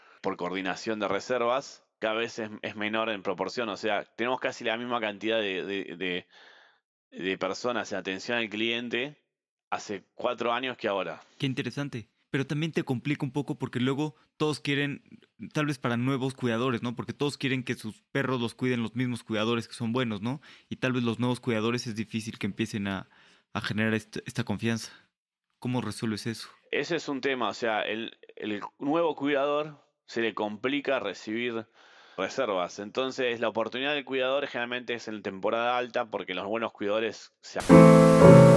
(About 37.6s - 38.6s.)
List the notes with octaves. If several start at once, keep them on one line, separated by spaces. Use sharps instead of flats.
E3 A3 C4
C3 E3 A3 C#4